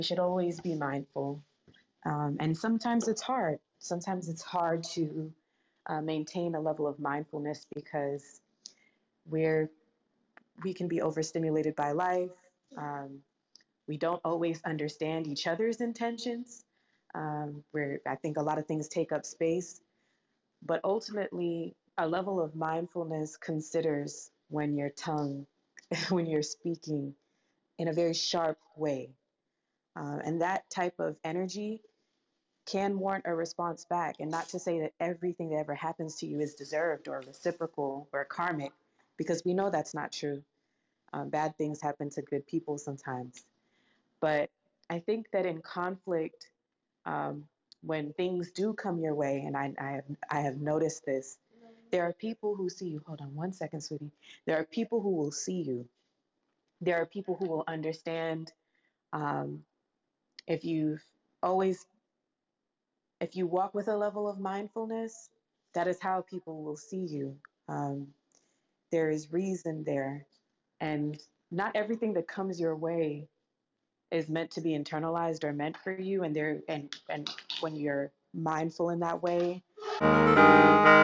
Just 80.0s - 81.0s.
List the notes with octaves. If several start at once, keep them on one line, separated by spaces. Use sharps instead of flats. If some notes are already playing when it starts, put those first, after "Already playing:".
Already playing: D#2 D#3 G#3
A#4
A4
G2 D#3 G#3 G#4
D#3 G#3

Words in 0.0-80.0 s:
should always be mindful. Um, and sometimes it's hard. Sometimes it's hard to uh, maintain a level of mindfulness because we're we can be overstimulated by life. Um, we don't always understand each other's intentions. Um, where I think a lot of things take up space, but ultimately, a level of mindfulness considers when your tongue, when you're speaking in a very sharp way, uh, and that type of energy can warrant a response back. And not to say that everything that ever happens to you is deserved or reciprocal or karmic, because we know that's not true. Um, bad things happen to good people sometimes. But I think that in conflict, um, when things do come your way, and I, I, have, I have noticed this, there are people who see you. Hold on one second, sweetie. There are people who will see you. There are people who will understand um, if you've always, if you walk with a level of mindfulness, that is how people will see you. Um, there is reason there. And not everything that comes your way is meant to be internalized or meant for you. And there, and and when you're mindful in that way,